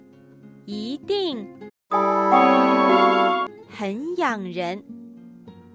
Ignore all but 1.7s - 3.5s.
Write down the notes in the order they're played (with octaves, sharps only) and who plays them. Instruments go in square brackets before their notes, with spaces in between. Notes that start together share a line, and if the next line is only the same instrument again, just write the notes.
[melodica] G3 E4 A4 [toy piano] G#5 D#6
[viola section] B3 C4 C#5 [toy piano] F#5 G5 D#6 [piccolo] C#6
[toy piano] F#4 [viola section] F5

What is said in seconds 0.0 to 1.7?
一定